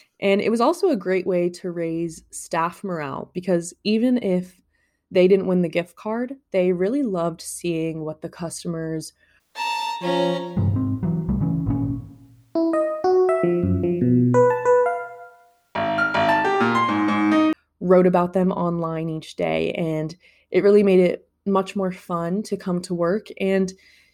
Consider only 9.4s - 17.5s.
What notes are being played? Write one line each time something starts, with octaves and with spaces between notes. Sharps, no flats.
A5 A#5
F3 C#4 A#5
G2 C3 E3 G#3
G#2 C4
E3 F#3
C2 G3 A3
C#3 E3 C#4
G#1 A#2 C#4
E4
D#5
F#4
E5
F3
F#2
F3
B2
B4
A5
B4
F5
G#1
F6
G#1
A5
G4
A#2
C6
G#2
G#2
D#4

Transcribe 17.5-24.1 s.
wrote about them online each day. And it really made it much more fun to come to work. And